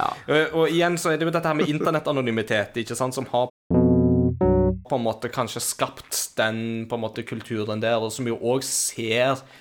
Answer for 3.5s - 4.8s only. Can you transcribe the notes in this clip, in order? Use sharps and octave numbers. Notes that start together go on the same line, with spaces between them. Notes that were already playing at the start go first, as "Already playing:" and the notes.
F2 B2
C2 G2 F#3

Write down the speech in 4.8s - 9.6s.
på en måte kanskje skapt den på en måte kulturen der, og som jo òg ser